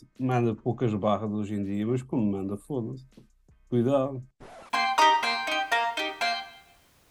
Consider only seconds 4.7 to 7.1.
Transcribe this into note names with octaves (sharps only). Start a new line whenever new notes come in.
A#3 G5 C6
D#4 G4 A#5 D#6
A#3 G5 C6
D#4 G4
A#3 F5 A#5
D#4 G4
A#3 G5 C6